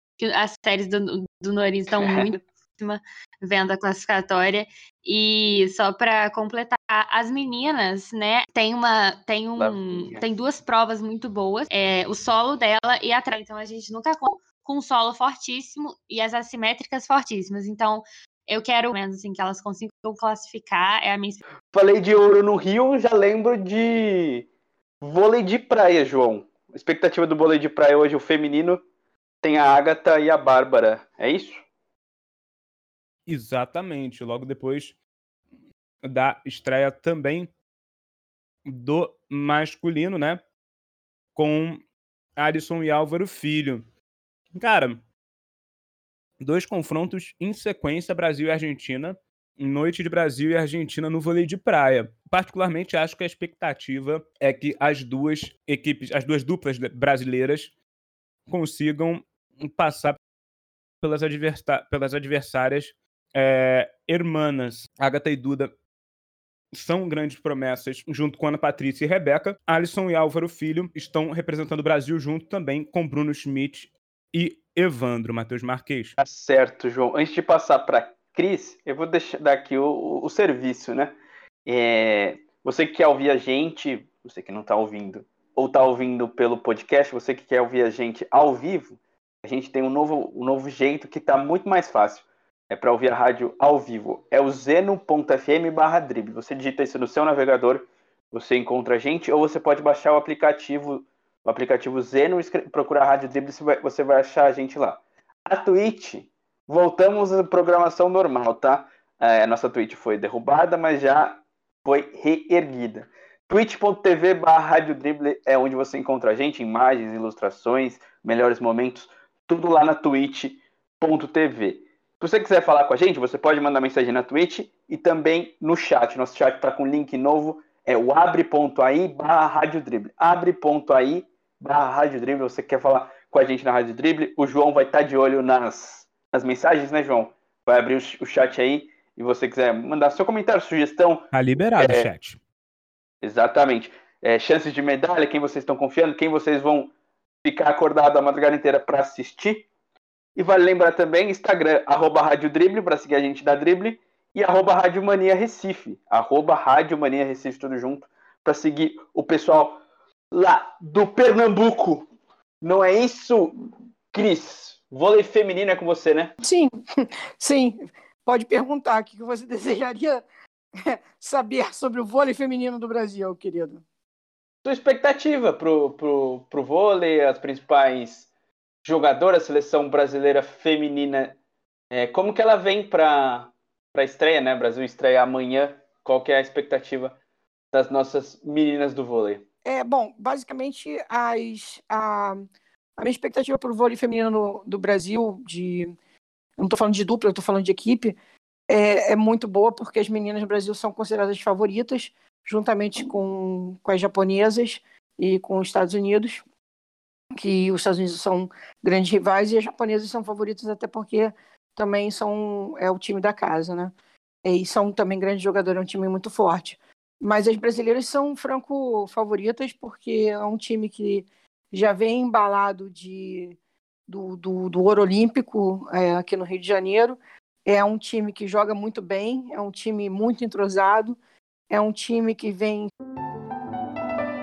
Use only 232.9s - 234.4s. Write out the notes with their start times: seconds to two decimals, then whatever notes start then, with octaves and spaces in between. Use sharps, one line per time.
233.00 C4
233.16 D2 A5
233.34 A3
233.50 B3 G5
233.67 A2
233.73 F#5
233.84 D4
233.96 E5
234.01 B3
234.09 E5
234.18 D4 D5